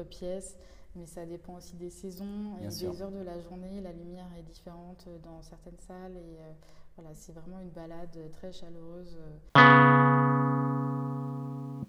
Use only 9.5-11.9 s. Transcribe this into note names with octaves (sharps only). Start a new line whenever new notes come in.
C#3 B3